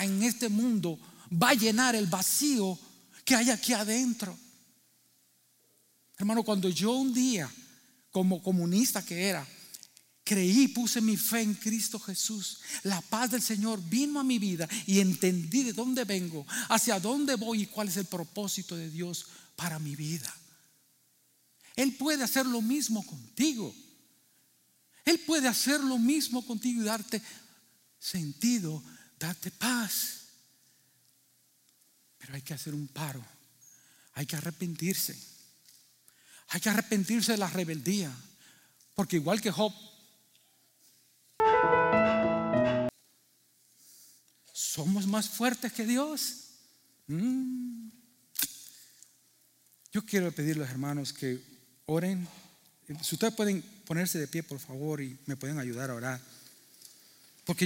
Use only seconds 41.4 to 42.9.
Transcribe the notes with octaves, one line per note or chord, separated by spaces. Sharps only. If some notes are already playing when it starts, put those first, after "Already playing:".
Already playing: A4
B4
E3
B4
A2 E5
E3 E5
B2 D#5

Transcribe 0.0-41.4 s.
en este mundo va a llenar el vacío que hay aquí adentro. Hermano, cuando yo un día, como comunista que era, creí, puse mi fe en Cristo Jesús, la paz del Señor vino a mi vida y entendí de dónde vengo, hacia dónde voy y cuál es el propósito de Dios para mi vida. Él puede hacer lo mismo contigo. Él puede hacer lo mismo contigo y darte sentido, darte paz. Pero hay que hacer un paro. Hay que arrepentirse. Hay que arrepentirse de la rebeldía. Porque igual que Job,